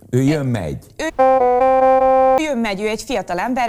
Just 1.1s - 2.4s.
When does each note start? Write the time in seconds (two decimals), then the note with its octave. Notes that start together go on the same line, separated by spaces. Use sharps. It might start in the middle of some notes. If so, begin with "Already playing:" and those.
1.18 C4
1.40 B3
1.60 C4
1.81 C4
2.01 C4